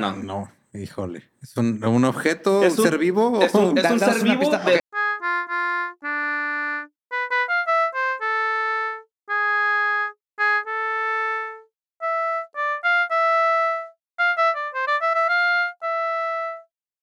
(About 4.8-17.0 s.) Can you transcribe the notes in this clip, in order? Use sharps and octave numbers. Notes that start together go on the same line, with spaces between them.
G#4
F4
F4
D4
B4
B4
F5
E5
C5
A4
G#4
G#4
A4
E5
D5
F5
E5
F5
E5
D5
C5
D5
E5
E5
F5
E5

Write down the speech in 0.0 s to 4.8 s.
No. No, híjole. ¿Es un, un objeto, Es un ser vivo? Es un, es un ser vivo de Ok.